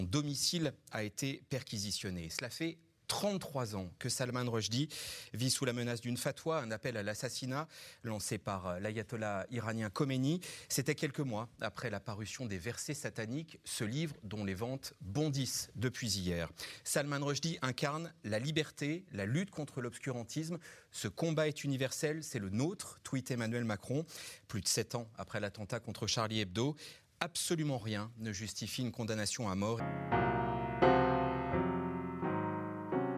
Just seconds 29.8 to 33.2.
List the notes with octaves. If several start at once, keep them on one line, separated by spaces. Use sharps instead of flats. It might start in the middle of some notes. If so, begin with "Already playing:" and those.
Already playing: F2 C#3 G#3 D#4
C2 A#2 F#3 A#3
C#2 C3 F3 C4 F#4
F2 C3 F#3
G#2 D#3 F#3
C3 F#3 C#4 F#4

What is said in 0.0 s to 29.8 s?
domicile a été perquisitionné. Cela fait 33 ans que Salman Rushdie vit sous la menace d'une fatwa, un appel à l'assassinat lancé par l'ayatollah iranien Khomeini. C'était quelques mois après la parution des versets sataniques, ce livre dont les ventes bondissent depuis hier. Salman Rushdie incarne la liberté, la lutte contre l'obscurantisme. Ce combat est universel, c'est le nôtre, tweet Emmanuel Macron, plus de sept ans après l'attentat contre Charlie Hebdo. Absolument rien ne justifie une condamnation à mort,